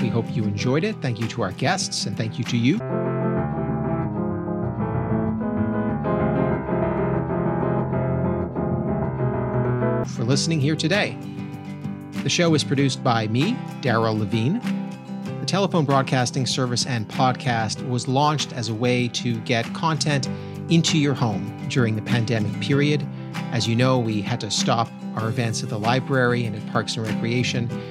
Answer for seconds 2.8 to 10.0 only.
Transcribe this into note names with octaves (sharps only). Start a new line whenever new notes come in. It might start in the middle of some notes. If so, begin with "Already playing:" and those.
Already playing: C3
F3 A3
C3
F3 A3
D2
C3 E3
D2
C3 E3
G#2
F3 G#3
G#2
F3 G#3
B1
A2 E3 A3
B1
A2 E3 A3
A2
G#3 B3
A2
G#3 B3
D2
C3 F3 G#3 C4
D2
C3 F3 G#3 C4
C2
C3 F3 G#3
C2
C3 F3 G#3
E2
C3 F3 G#3
E2
C3 F3 G#3
F1
F2 C3 F3 G#3
F1
F2 C3 F3 G#3
E1
D2 C3 F3 G#3
E1
D2 C3 F3 G#3
C2
B2 G#3
C2
B2 G#3
B2
A3 E4 B4